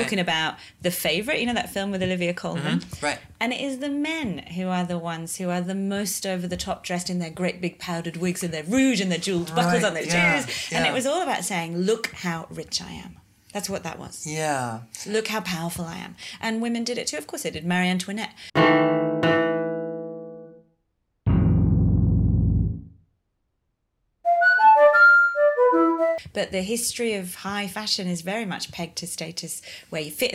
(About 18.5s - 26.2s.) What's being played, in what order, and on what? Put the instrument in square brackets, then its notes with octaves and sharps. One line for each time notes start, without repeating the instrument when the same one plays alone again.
[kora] D#3 E3 A3
E3
[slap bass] A1 F2 D#3
[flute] F5
F#6
A5
D5
F6
D5
B4
E4
E5